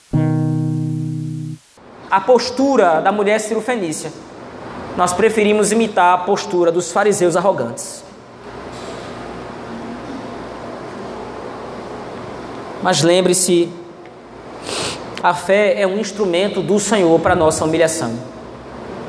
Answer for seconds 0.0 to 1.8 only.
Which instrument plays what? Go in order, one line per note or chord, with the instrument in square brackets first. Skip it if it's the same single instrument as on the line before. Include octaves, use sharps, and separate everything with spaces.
[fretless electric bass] B2 D#3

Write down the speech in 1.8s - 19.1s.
a postura da mulher cirofenícia, nós preferimos imitar a postura dos fariseus arrogantes. Mas lembre-se, a fé é um instrumento do Senhor para nossa humilhação.